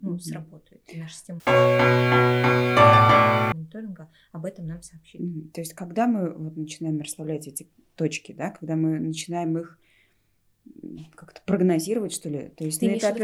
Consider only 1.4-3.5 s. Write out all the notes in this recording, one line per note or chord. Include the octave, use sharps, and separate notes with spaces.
B2 C#5
B2
B2
B2
A2 D5
D5
A2 D5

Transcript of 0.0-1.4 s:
ну, mm-hmm. сработают. И наша система